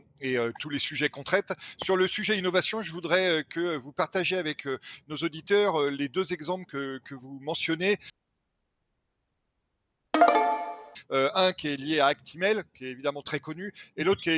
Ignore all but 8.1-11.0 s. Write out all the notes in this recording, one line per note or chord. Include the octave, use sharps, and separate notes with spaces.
D#4
F5
D5
A4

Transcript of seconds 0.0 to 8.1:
et euh, tous les sujets qu'on traite. Sur le sujet innovation, je voudrais euh, que vous partagiez avec euh, nos auditeurs les deux exemples que, que vous mentionnez.